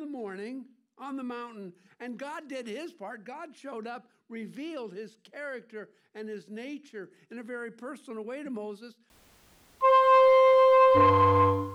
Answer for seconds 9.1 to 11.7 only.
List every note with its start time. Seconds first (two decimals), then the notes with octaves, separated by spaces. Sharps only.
9.83 C5 C6
10.95 G2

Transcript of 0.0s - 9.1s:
the morning on the mountain, and God did his part. God showed up, revealed his character and his nature in a very personal way to Moses.